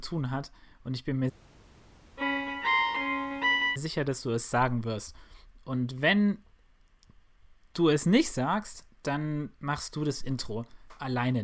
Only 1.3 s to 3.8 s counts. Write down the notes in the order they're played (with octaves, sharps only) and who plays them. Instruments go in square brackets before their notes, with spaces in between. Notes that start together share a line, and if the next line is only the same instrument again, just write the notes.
[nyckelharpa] C#4 B5
A#5 C6
C#4
B5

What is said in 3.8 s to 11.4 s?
sicher, dass du es sagen wirst. Und wenn du es nicht sagst, dann machst du das Intro alleine